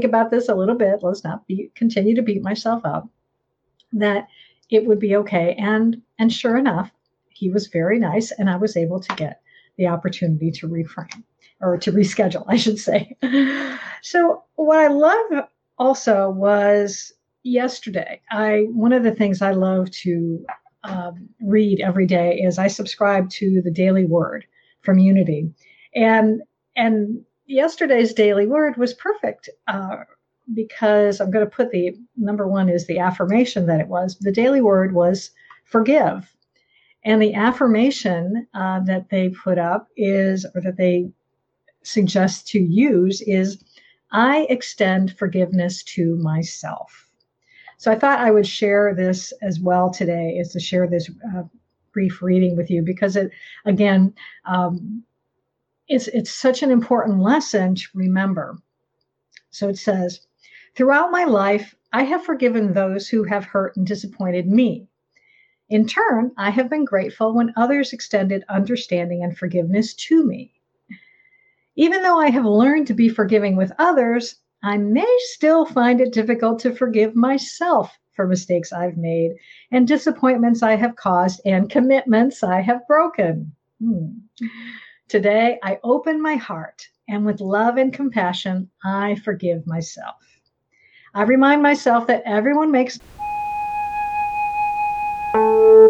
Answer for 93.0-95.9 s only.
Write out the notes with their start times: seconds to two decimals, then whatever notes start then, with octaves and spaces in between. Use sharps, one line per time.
93.19 G#5
95.34 A3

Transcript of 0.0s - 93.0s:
about this a little bit. Let's not be continue to beat myself up. That it would be okay. And and sure enough, he was very nice and I was able to get the opportunity to reframe or to reschedule, I should say. So, what I love also was yesterday. I one of the things I love to um, read every day is I subscribe to the Daily Word from Unity, and and yesterday's Daily Word was perfect. Uh, because I'm going to put the number one is the affirmation that it was. The daily word was forgive. And the affirmation uh, that they put up is, or that they suggest to use, is I extend forgiveness to myself. So I thought I would share this as well today, is to share this uh, brief reading with you because it, again, um, it's it's such an important lesson to remember. So it says, throughout my life, I have forgiven those who have hurt and disappointed me. In turn, I have been grateful when others extended understanding and forgiveness to me. Even though I have learned to be forgiving with others, I may still find it difficult to forgive myself for mistakes I've made and disappointments I have caused and commitments I have broken. Hmm. Today, I open my heart and with love and compassion, I forgive myself. I remind myself that everyone makes